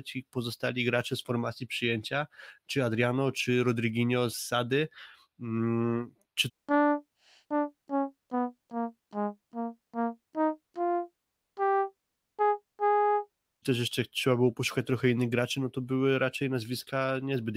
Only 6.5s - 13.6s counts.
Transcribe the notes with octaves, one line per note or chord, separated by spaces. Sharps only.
D4
D4
C#4
B3
A#3
G#3
A#3
A#3
D#4
F4
G4
G#4
G#4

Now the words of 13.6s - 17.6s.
też jeszcze trzeba było poszukać trochę innych graczy, no to były raczej nazwiska niezbyt